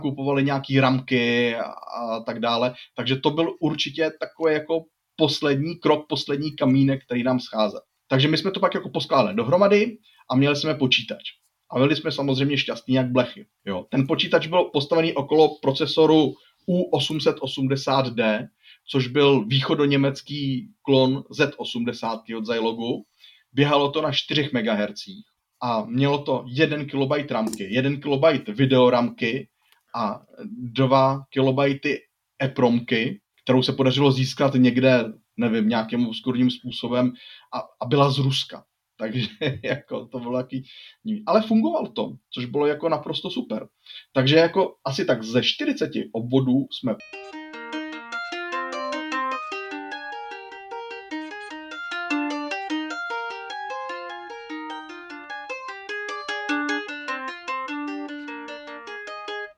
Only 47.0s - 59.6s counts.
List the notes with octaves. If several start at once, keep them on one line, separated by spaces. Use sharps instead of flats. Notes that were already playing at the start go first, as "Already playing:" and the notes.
Already playing: D#5
G4
D#4
A#3
D#4
A#3
F5
F4
C4
D5
D#4
C4
D#5
G4
D4
G#5
A#4
G4
G4
A#4
G4
D#4
G#4
D#4
F5
F4
D4
D5
G4
D#4
F5
A#4
G4
G#5
C5
F4
G#5
A#4
D#4
G5
F4
D4
G#5
C5
G4
G#4
D5
G#4
D4
G#4
D4
C4
F4
C4
D4
G4
D4
A#3
D4
A#3
G#4
D#5
G#4